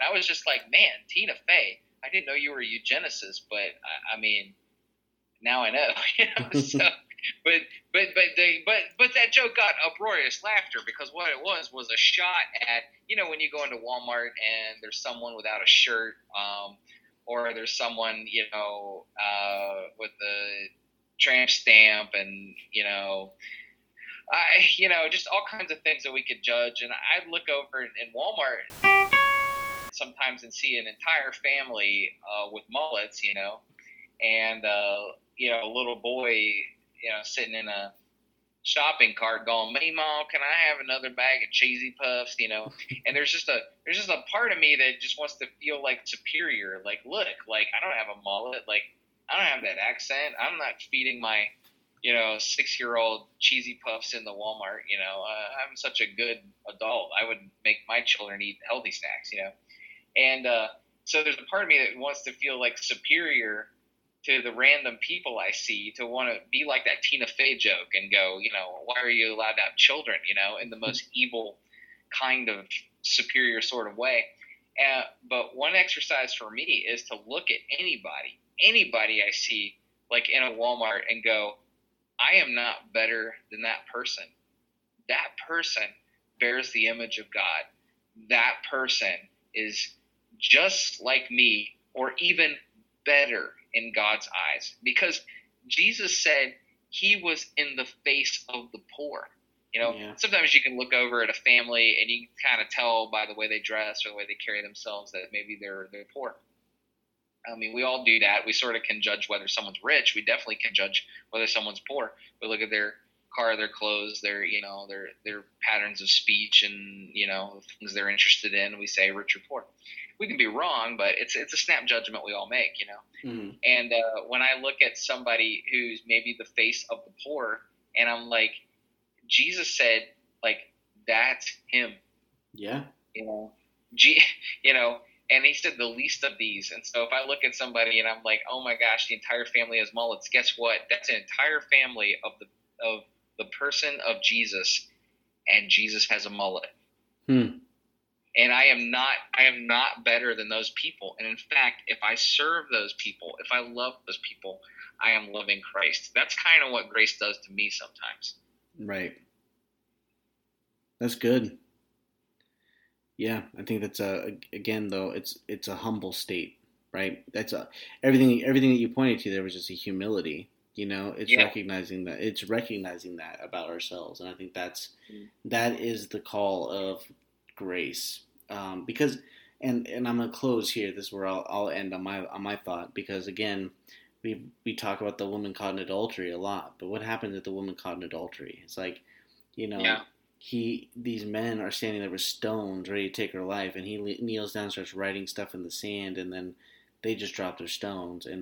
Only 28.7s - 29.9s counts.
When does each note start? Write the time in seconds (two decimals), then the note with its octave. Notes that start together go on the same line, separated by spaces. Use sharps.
28.84 G4
29.13 C#5